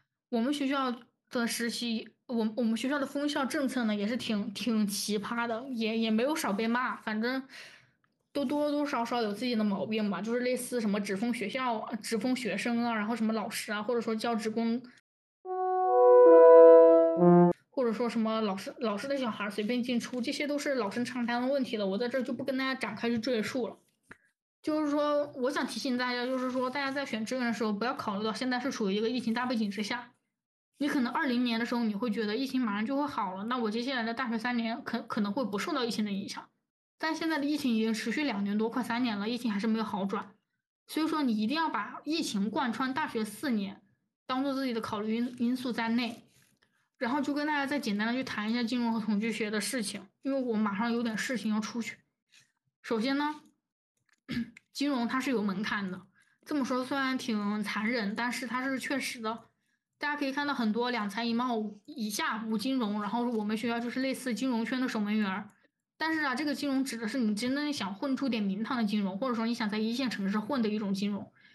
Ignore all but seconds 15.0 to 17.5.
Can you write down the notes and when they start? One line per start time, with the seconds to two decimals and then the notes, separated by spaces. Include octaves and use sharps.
15.47 F#4
15.86 B4
16.27 E4
17.18 F3